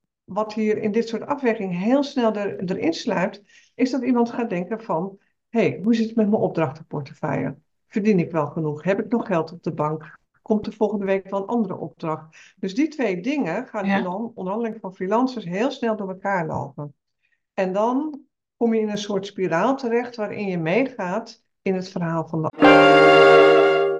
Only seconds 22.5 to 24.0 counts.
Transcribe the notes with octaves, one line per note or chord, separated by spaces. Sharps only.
D#3 D4 G4 C5 C#5 F5 G5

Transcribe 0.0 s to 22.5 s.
Wat hier in dit soort afweging heel snel er, erin sluipt, is dat iemand gaat denken van, hé, hey, hoe zit het met mijn opdrachtenportefeuille? Verdien ik wel genoeg? Heb ik nog geld op de bank? Komt er volgende week wel een andere opdracht? Dus die twee dingen gaan ja. in de onderhandeling van freelancers heel snel door elkaar lopen. En dan kom je in een soort spiraal terecht waarin je meegaat in het verhaal van de